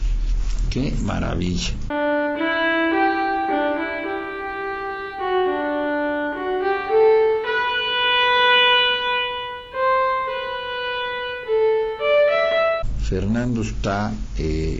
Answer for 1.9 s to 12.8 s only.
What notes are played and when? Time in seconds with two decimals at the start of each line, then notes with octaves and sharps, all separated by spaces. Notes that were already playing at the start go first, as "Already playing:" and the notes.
Already playing: D4
2.37 E4
2.93 G4
3.50 D4
3.78 E4
4.06 G4
5.20 F#4
5.49 D4
6.34 F#4
6.62 G4
6.90 A4
7.47 B4
9.74 C5
10.31 B4
11.44 A4
12.01 D5
12.29 E5